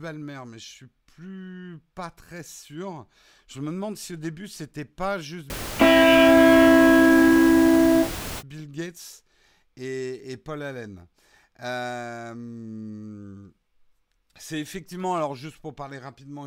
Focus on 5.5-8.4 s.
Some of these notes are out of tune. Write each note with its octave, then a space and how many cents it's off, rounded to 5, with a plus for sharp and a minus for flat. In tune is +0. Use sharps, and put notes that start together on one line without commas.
C4 +45 E4 +0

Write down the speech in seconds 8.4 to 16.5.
Bill Gates et, Paul Allen. Euh, c'est effectivement, alors juste pour parler rapidement